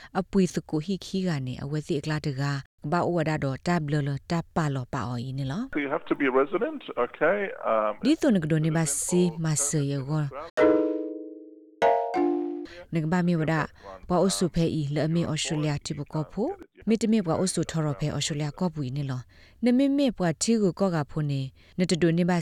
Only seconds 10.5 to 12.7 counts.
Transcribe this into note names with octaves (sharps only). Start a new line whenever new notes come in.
D#4 E4 G#4 A4 B4 D#5
A#4 C#5 E5 F5 G#5 A#5
D4 F4 F#5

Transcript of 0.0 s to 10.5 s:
အပွေစကိုဟိခီကနေအဝဲစီအကလာတက ဘာဩဝဒါတော့တပ်လလတပ်ပါလောပါအော်ဤနေလော So you have to be a resident, okay? Um, ဒီတုန်ကဒိုနေပါစီမဆယေကို